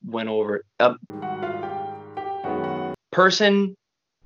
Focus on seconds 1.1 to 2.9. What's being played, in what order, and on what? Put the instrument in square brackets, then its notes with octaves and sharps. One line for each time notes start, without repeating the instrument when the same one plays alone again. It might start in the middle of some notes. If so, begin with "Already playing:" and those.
Already playing: [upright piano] G#2 D#3 G3
F#4 F#5
F4 F5
G4 G5
G4 G5
F#2 D#3 G#3 B3 F#4 F#5
F#4 F#5